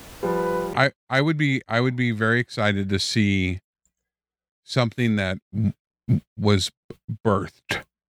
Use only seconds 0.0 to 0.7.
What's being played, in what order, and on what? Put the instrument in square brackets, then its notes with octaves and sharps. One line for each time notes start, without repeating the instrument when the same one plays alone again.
[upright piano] F3 G3 [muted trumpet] B4